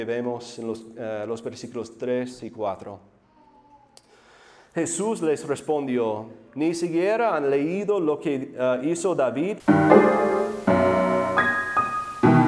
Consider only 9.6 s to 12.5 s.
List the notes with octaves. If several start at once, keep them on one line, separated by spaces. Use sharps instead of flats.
G2 D#3
G3 A3 F4 G#4 C5 D5
B1 F#2
D#6 G#6 A#6
D#6
B2 D#3 E3